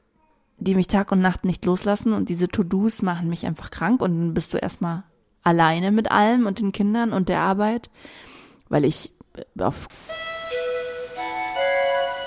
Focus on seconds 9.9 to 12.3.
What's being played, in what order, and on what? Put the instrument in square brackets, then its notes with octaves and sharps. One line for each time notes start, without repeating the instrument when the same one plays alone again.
[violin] E5
[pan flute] B4
[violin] E4 A5 [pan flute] F#5
[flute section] C#5 F5 [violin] B5 F#6